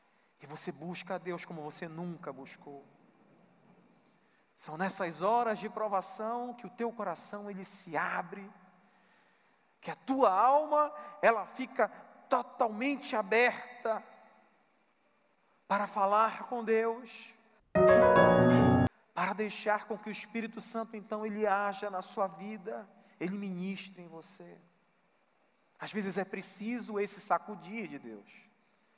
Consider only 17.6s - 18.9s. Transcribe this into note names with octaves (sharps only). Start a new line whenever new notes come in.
F#3 D#5
C#5
A#3
B4
A#1 C#5
B2
F#1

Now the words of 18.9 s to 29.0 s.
para deixar com que o Espírito Santo então ele haja na sua vida, ele ministre em você. Às vezes é preciso esse sacudir de Deus.